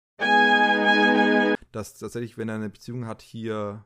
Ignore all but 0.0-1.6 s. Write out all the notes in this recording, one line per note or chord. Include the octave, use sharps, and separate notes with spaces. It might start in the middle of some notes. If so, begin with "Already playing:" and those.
G#3 B3 D#4 G#5
G#5
G#5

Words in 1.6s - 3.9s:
dass tatsächlich, wenn er eine Beziehung hat, hier